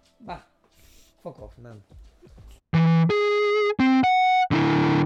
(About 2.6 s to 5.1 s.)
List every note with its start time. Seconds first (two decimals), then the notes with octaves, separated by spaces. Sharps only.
2.74 E3
3.10 G#4
3.80 C4
4.04 F#5
4.51 D3 E4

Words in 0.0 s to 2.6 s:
Va. Foco, Fernando.